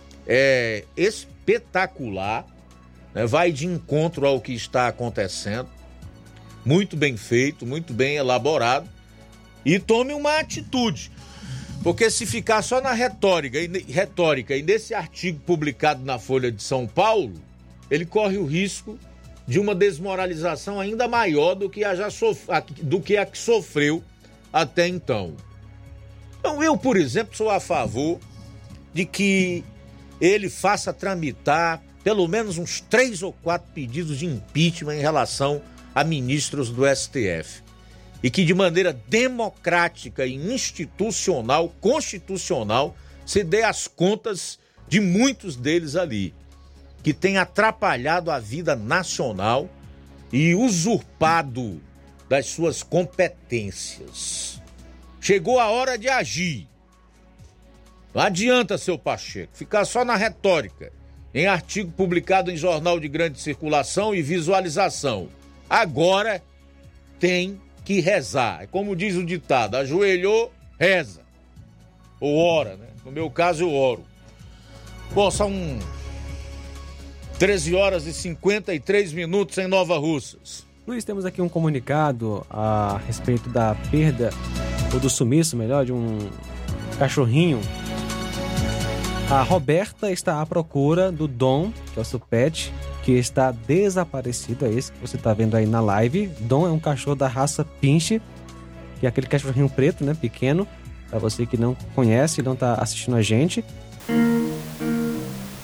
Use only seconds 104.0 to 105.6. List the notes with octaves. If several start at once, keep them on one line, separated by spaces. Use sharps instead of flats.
D#3 A#3
D#2
D#3 A#3
C2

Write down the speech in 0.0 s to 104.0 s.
é espetacular, né? vai de encontro ao que está acontecendo, muito bem feito, muito bem elaborado, e tome uma atitude. Porque se ficar só na retórica e, retórica e nesse artigo publicado na Folha de São Paulo, ele corre o risco de uma desmoralização ainda maior do que a, já sof... do que, a que sofreu até então. Então, eu, por exemplo, sou a favor de que ele faça tramitar pelo menos uns três ou quatro pedidos de impeachment em relação a ministros do STF e que de maneira democrática e institucional, constitucional, se dê as contas de muitos deles ali, que tem atrapalhado a vida nacional e usurpado das suas competências. Chegou a hora de agir. Não adianta, seu Pacheco, ficar só na retórica, em artigo publicado em jornal de grande circulação e visualização. Agora tem que rezar. É como diz o ditado: ajoelhou, reza. Ou ora, né? No meu caso, eu oro. Bom, são 13 horas e 53 minutos em Nova Russas. Luiz, temos aqui um comunicado a respeito da perda, ou do sumiço, melhor, de um cachorrinho. A Roberta está à procura do Dom, que é o seu pet, que está desaparecido, é esse que você está vendo aí na live. Dom é um cachorro da raça Pinche, que é aquele cachorrinho preto, né, pequeno. Para você que não conhece, não está assistindo a gente,